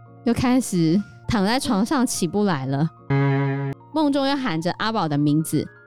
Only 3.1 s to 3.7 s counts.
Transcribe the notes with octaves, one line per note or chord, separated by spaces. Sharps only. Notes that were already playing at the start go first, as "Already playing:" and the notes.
Already playing: C#3